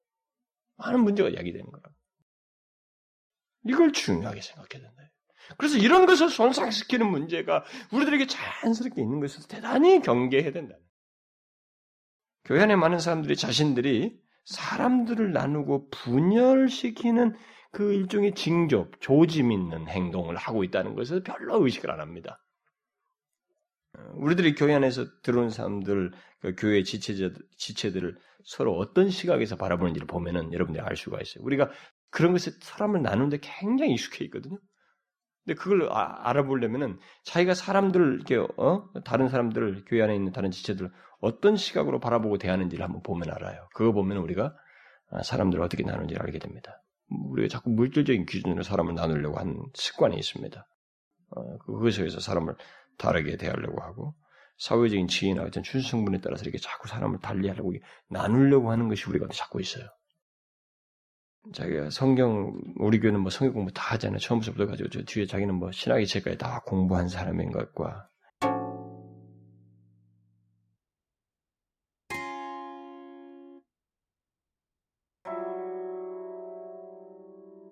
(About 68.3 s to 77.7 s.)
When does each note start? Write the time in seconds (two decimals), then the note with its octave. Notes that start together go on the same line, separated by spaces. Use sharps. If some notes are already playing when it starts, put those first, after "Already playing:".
68.42 A2 F3 C#4 D4 F#4
72.10 C#4 F4 G#5 A#5 C6
75.25 F#3 G3 E4